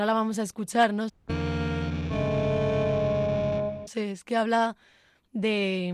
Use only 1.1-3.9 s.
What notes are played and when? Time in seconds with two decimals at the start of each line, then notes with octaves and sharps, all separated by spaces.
1.29 E2 D3 A#3
2.11 F1 G2 C#3 G#3 A3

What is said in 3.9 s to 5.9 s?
sé, es que habla de...